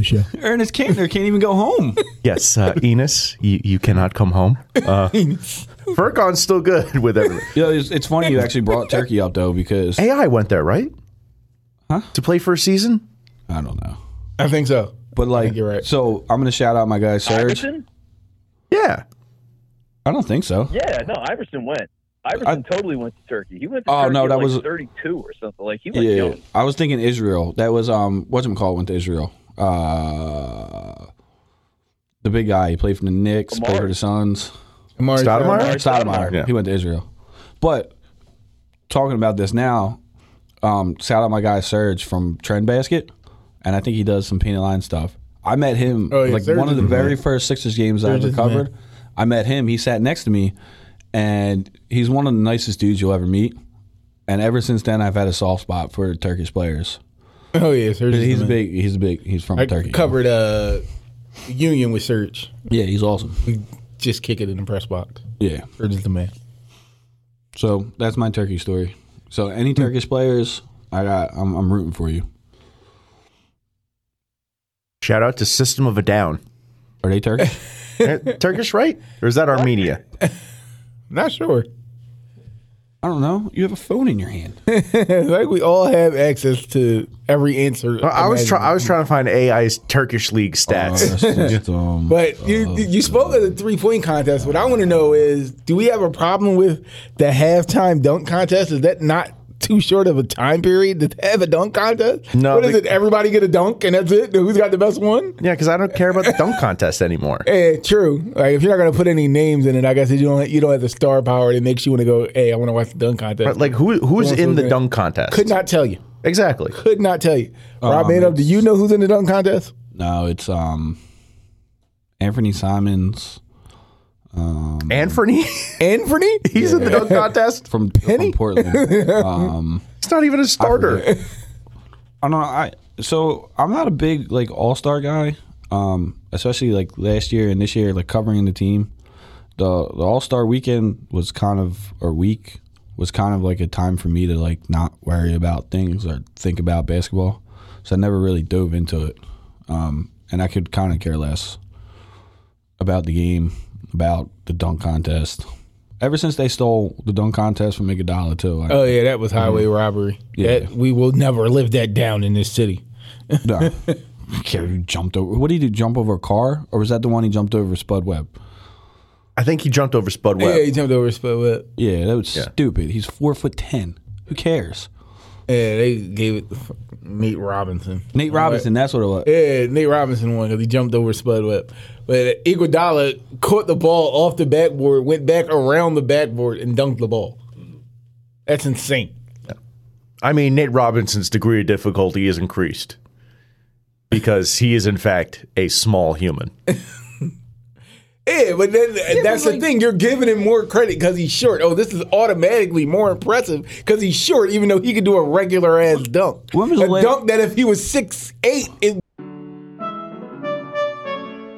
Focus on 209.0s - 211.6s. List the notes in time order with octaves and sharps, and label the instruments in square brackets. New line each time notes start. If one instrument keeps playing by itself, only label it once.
[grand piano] D3 F#3
[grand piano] E3 G#3 [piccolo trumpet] E5
[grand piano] F#3 A3
G#3 B3
C#3 E3
[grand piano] D3 F#3 [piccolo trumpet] D5
[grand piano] C#3
B2
[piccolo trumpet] D5
[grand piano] F#3 A3 [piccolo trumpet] C#5
[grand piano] A3 C#4
A3 C#4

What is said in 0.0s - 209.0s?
the show. Enes Kanter can't even go home? Yes, uh, Enes, you, you cannot come home. Uh, Furkan's still good with everything. you know, it's, it's funny you actually brought Turkey up though because AI went there, right? Huh? To play first season? I don't know. I think so. But like, you're right. so I'm gonna shout out my guy Serge. Iverson? Yeah. I don't think so. Yeah, no, Iverson went. Iverson totally went to Turkey. He went to Oh, Turkey no, at that like was- 32 or something. Like he went Yeah, young. I was thinking Israel. That was um, what's him called? Went to Israel. Uh, the big guy. He played for the Knicks. Played for the Suns. Amar'e Stoudemire? Stoudemire. Stoudemire. Yeah. He went to Israel. But talking about this now, um, shout out my guy Serge from Trend Basket, and I think he does some painted line stuff. I met him Oh, yeah, like Serge one of the very man. first Sixers games I ever is man. covered. I met him. He sat next to me, and he's one of the nicest dudes you'll ever meet. And ever since then, I've had a soft spot for Turkish players. Oh yeah, Serge. He's the man. big. He's a big. He's from I Turkey. covered uh, Union with Serge. Yeah, he's awesome. We just kick it in the press box. Yeah. Serge is the man. So that's my Turkey story. So any Turkish players, I got. I'm, I'm rooting for you. Shout out to System of a Down. Are they Turkish? Turkish, right? Or is that Armenia? Not sure. I don't know. You have a phone in your hand. like we all have access to every answer. Well, I was trying. I was trying to find AI's Turkish league stats. just, um, But you you spoke of the three point contest. What I want to know is, do we have a problem with the halftime dunk contest? Is that not too short of a time period to have a dunk contest? No, What is the- it? Everybody get a dunk and that's it. Who's got the best one? yeah, because I don't care about the dunk contest anymore. Eh, true. Like if you're not gonna put any names in it, I guess you don't you don't have the star power that makes you want to go. Hey, I want to watch the dunk contest. But like, who who's in the dunk contest? Could not tell you. exactly. Could not tell you. Rob Um, Mano, do you know who's in the dunk contest? no, it's um, Anthony Simons Anthony, Anthony? he's in the dunk contest. from, from Portland. um, It's not even a starter. I don't know. I so I'm not a big like all star guy. Um, especially like last year and this year, like covering the team. The the all star weekend was kind of or week was kind of like a time for me to like not worry about things or think about basketball. So I never really dove into it. Um, and I could kind of care less about the game, about the dunk contest. Ever since they stole the dunk contest from Iguodala too, I, Oh yeah, that was highway robbery. Yeah. That, we will never live that down in this city. No. care who jumped over. What did he do? Jump over a car, or was that the one he jumped over Spud Webb? I think he jumped over Spud Yeah, Webb. he jumped over Spud Webb. Yeah, that was stupid. He's four foot ten. Who cares? Yeah, they gave it to f- Nate Robinson. Nate Robinson. That's what it was. Yeah, Nate Robinson won because he jumped over Spud Webb. But Iguodala caught the ball off the backboard, went back around the backboard, and dunked the ball. That's insane. I mean, Nate Robinson's degree of difficulty is increased because he is, in fact, a small human. Yeah, but then that's but the like- thing. You're giving him more credit because he's short. Oh, this is automatically more impressive because he's short, even though he could do a regular ass dunk. When was a the dunk that if he was six eight, it'd